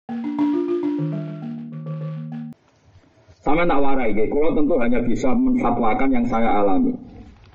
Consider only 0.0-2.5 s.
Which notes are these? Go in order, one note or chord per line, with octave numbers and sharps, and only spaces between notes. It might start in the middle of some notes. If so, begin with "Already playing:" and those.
A#3
D4
D4
F4
F4
D4
D#3
G3
G3
A#3
A#3
D#3
D#3
D#3
A#3
A#3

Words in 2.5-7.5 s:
Sama tak warai, ya. kalau tentu hanya bisa menfatwakan yang saya alami.